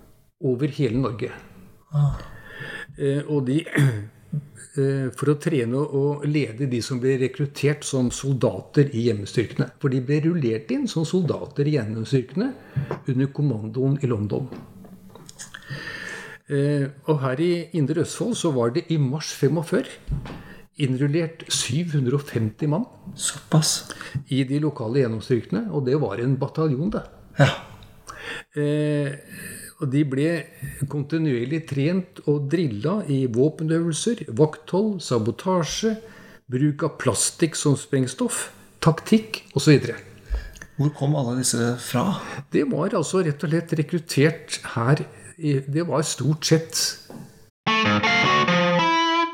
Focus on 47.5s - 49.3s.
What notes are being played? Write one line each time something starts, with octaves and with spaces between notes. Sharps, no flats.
A3
G#2
A3 F5
D2 F#4
F3
E4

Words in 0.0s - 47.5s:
over hele Norge. Ah. og de eh, For å trene og lede de som ble rekruttert som soldater i hjemmestyrkene. For de ble rullert inn som soldater i hjemmestyrkene under kommandoen i London. Eh, og her i Indre Østfold så var det i mars 45 innrullert 750 mann Såpass. i de lokale gjennomstyrkene. Og det var en bataljon, det. Ja. Eh, og de ble kontinuerlig trent og drilla i våpenøvelser, vakthold, sabotasje, bruk av plastikk som sprengstoff, taktikk osv. Hvor kom alle disse fra? Det var altså rett og slett rekruttert her i- Det var stort sett